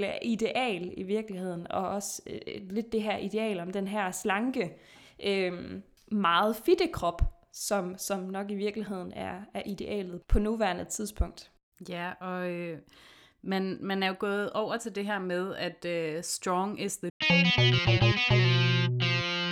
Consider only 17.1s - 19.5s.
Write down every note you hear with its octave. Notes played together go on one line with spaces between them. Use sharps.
D#4
F3 C#4
B3
B2 B3
F3
A#2 F#3
A#2 G#3
B3
B2 G#3
F#3
F3
F3